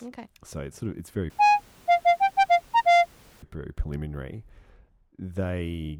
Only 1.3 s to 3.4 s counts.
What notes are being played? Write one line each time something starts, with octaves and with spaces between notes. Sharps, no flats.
G#5
F5
F5
G5
G5
F5
A#5
F5